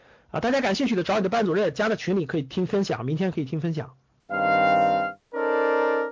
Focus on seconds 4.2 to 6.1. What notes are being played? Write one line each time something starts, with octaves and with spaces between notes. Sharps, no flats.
G2 D#3 C4 F5
C#4 D#4 A4 A#4 C5 D5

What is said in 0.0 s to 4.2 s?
啊，大家感兴趣的找你的班主任加到群里可以听分享，明天可以听分享